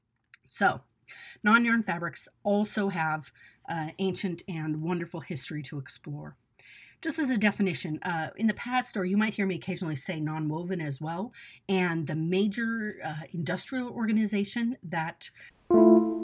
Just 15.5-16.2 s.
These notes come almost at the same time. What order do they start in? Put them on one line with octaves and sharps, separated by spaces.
F4 A3 E4